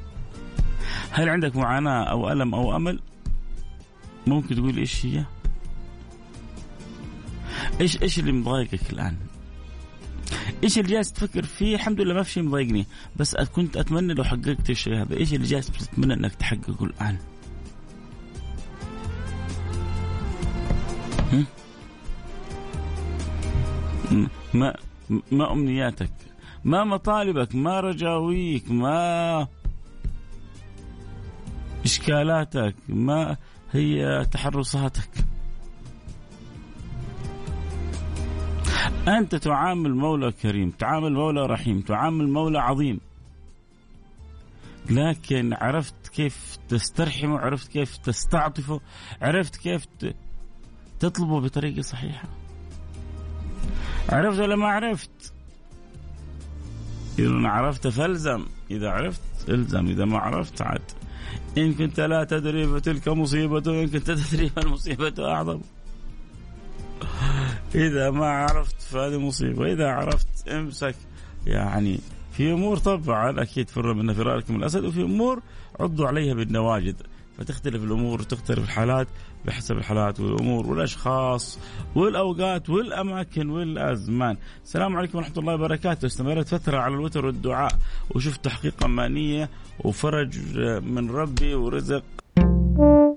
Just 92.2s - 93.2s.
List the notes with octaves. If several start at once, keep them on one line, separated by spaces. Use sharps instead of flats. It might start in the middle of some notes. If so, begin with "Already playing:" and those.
C2 F3
D4